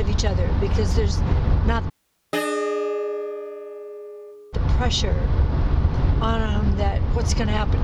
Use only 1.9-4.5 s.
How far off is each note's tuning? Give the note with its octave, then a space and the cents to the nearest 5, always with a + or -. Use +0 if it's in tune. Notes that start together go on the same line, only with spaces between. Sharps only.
D4 +15 G#4 +0 D#5 -25